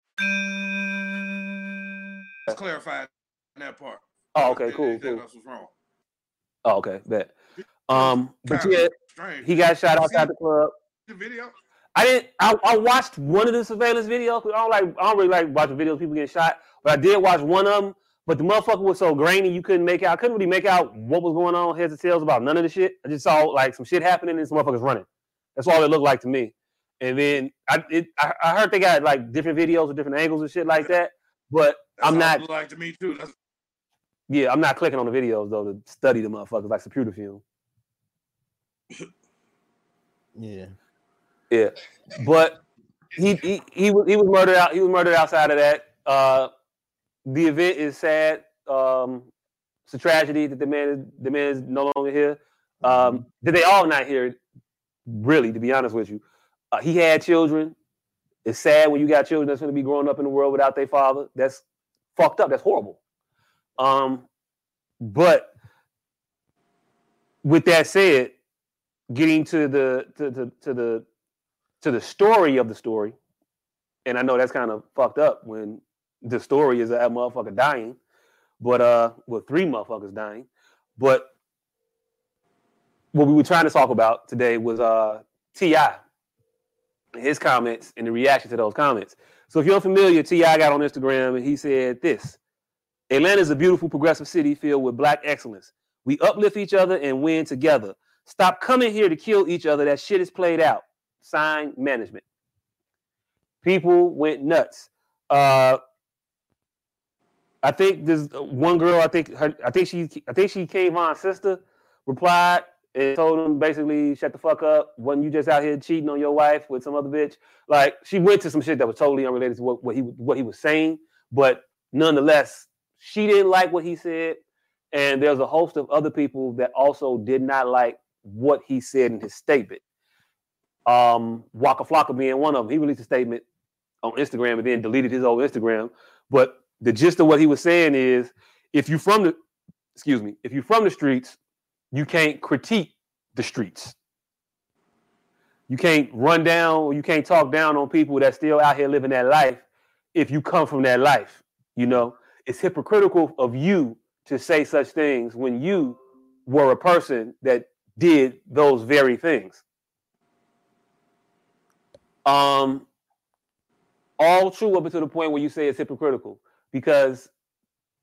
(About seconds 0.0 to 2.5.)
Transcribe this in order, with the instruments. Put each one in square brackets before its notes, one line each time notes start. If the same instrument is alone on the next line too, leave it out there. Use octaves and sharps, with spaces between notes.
[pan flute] G3 [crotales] G6 D7 D#7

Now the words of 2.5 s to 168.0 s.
just clarifying that part. Oh, okay. Cool. Cool. That was wrong. Oh, okay. Bet. Um, but yeah, strange. he got shot outside the club. the video. I didn't. I, I watched one of the surveillance videos. I don't like. I don't really like watching videos of people getting shot. But I did watch one of them. But the motherfucker was so grainy, you couldn't make out. I couldn't really make out what was going on. Heads and tails about none of the shit. I just saw like some shit happening and some motherfuckers running. That's all it looked like to me. And then I, it, I, I heard they got like different videos with different angles and shit like that. But That's I'm not. it like to me too. That's Yeah, I'm not clicking on the videos though to study the motherfuckers like computer film. yeah. Yeah, but he he he was he was murdered out. He was murdered outside of that. Uh, the event is sad. Um, it's a tragedy that the man is the man is no longer here. Um, that they all not here. Really, to be honest with you, uh, he had children. It's sad when you got children that's going to be growing up in the world without their father. That's fucked up. That's horrible. Um, but with that said, getting to the to, to, to the to the story of the story, and I know that's kind of fucked up when the story is a motherfucker dying, but uh, well, three motherfuckers dying. But what we were trying to talk about today was uh Ti, his comments and the reaction to those comments. So if you're unfamiliar, Ti got on Instagram and he said this: Atlanta is a beautiful, progressive city filled with black excellence. We uplift each other and win together. Stop coming here to kill each other. That shit is played out. Sign management. People went nuts. Uh, I think this one girl. I think her. I think she. I think she came on sister. Replied and told him basically, "Shut the fuck up. Wasn't you just out here cheating on your wife with some other bitch?" Like she went to some shit that was totally unrelated to what, what he what he was saying, but nonetheless, she didn't like what he said, and there's a host of other people that also did not like what he said in his statement. Um, Waka Flocka being one of them. He released a statement on Instagram and then deleted his old Instagram. But the gist of what he was saying is, if you from the, excuse me, if you from the streets, you can't critique the streets. You can't run down you can't talk down on people that still out here living that life if you come from that life. You know, it's hypocritical of you to say such things when you were a person that did those very things. Um, all true up until the point where you say it's hypocritical because